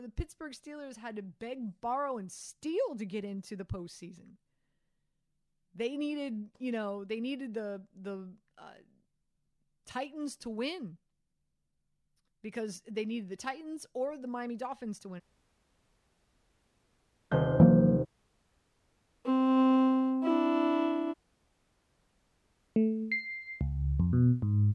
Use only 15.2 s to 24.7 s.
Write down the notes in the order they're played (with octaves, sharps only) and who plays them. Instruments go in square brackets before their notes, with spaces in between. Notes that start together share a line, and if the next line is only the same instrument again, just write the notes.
[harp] D#1 C3 G6
[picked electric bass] E3 F#3 A#3
[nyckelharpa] C4
D4 E4
[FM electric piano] A3
C7
C#2
F2
B2
G#2